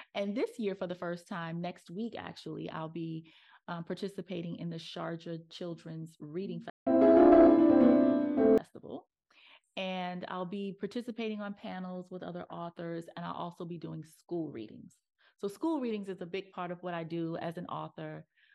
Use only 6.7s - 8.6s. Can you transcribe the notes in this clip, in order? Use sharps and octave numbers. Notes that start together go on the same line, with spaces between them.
C4 E4
E4 G#4
D4 F4
C4 E4
E4
D4
C4
B3 D4
A3 C4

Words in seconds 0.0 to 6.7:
And this year, for the first time, next week, actually, I'll be um, participating in the Sharjah Children's Reading mm-hmm.